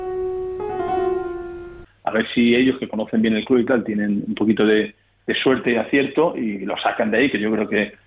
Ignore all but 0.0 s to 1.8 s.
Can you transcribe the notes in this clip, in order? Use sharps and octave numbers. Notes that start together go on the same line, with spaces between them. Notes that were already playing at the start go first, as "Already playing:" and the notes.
Already playing: F#4
G#4
F#4
F4
F#4
F4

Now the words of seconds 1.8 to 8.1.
a ver si ellos que conocen bien el club y tal tienen un poquito de, de suerte y acierto y lo sacan de ahí, que yo creo que